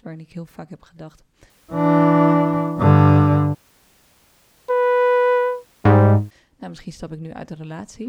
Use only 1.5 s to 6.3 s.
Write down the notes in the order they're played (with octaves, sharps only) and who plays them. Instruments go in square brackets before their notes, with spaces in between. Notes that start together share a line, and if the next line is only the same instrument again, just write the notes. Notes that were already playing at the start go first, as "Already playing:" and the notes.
[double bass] E3 D4
G2 D3
[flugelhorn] B4
[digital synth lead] G#2 [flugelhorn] G3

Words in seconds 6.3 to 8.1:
nou, misschien stap ik nu uit de relatie.